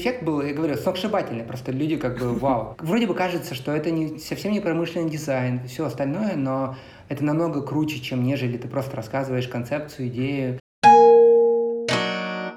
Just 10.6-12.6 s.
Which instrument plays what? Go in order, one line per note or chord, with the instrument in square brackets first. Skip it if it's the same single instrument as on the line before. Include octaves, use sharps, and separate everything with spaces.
[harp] A#3 [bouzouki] G#5
[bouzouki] F#3 D4 D#4